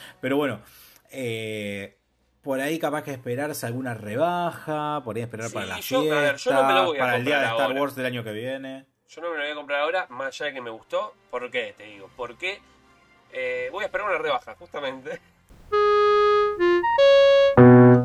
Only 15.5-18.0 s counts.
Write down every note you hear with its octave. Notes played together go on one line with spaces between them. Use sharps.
G#4
F4
A#5
C#5
B2 C4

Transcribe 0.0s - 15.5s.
Pero bueno, eh, por ahí capaz que esperarse alguna rebaja. Por ahí esperar Sí, para la yo- a fiesta. ver, yo no me lo voy a para el día de Star ahora. Wars del año que viene. Yo no me lo voy a comprar ahora, más allá de que me gustó. ¿Por qué? Te digo. Porque eh, voy a esperar una rebaja, justamente.